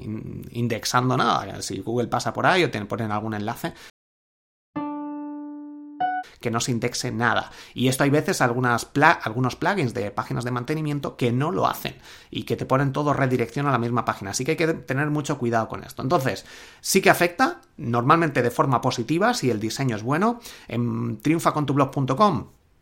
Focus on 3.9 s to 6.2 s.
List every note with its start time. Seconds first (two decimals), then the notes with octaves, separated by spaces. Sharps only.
4.76 D4
6.00 F#5